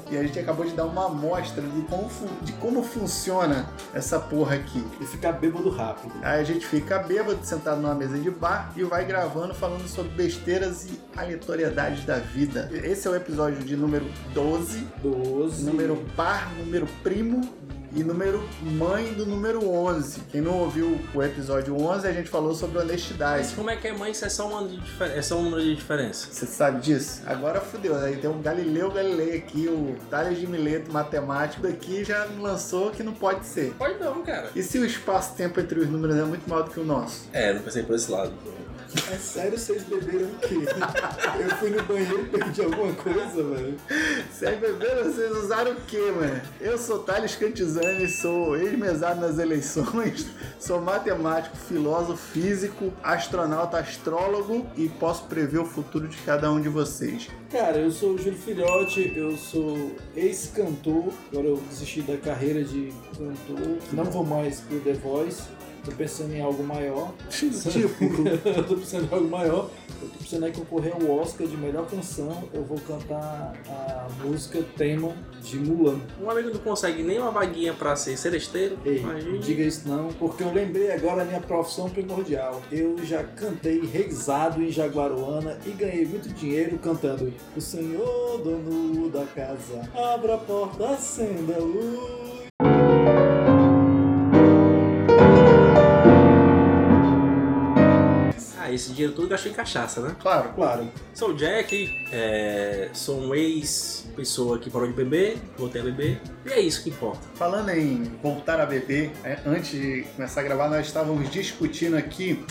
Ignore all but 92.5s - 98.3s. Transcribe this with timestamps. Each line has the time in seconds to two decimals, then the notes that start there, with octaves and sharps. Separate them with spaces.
92.60 D2 C#3 E3 A4
92.78 B4
92.89 A#4
93.06 D5
93.17 C#5
93.46 G#1 F#2 C#3 C5
94.32 G2 D#3 G3 B3 D#4
95.09 A#4
95.18 F1 D#2 D#3 G3 B4
95.35 B4
95.46 A#4
95.76 D5
96.04 F#1 E2 C#3 F3 A#3
96.90 F1 F2 C#3
97.76 G2 D3 G3 C4 D#4 D#5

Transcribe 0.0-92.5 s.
E a gente acabou de dar uma amostra de como, fu- de como funciona essa porra aqui. E ficar bêbado rápido. Aí a gente fica bêbado, sentado numa mesa de bar e vai gravando, falando sobre besteiras e aleatoriedades da vida. Esse é o episódio de número 12, 12. número par, número primo e número mãe do número 11. Quem não ouviu o episódio 11, a gente falou sobre Mas honestidade. como é que é mãe se é só um ano de diferença? É só um número de diferença? Você sabe disso? Agora fudeu. Aí tem o Galileu Galilei aqui, o Tales de Mileto, matemático, aqui já lançou que não pode ser. Pode não, cara. E se o espaço-tempo entre os números é muito maior do que o nosso? É, não pensei por esse lado. É sério, vocês beberam o quê? Eu fui no banheiro e perdi alguma coisa, velho. Vocês beberam, vocês usaram o quê, mano? Eu sou Thales Cantizani, sou ex-mesado nas eleições, sou matemático, filósofo, físico, astronauta, astrólogo e posso prever o futuro de cada um de vocês. Cara, eu sou o Júlio Filhote, eu sou ex-cantor, agora eu desisti da carreira de cantor, não vou mais pro The Voice, tô pensando em algo maior. Tipo, eu tô pensando em algo maior. Eu tô pensando em concorrer ao Oscar de melhor canção. Eu vou cantar a música tema de Mulan. Um amigo não consegue nem uma vaguinha pra ser celesteiro. Ei, imagine. diga isso não, porque eu lembrei agora a minha profissão primordial. Eu já cantei reizado em Jaguaruana e ganhei muito dinheiro cantando O Senhor, dono da casa, abra a porta, acenda a luz.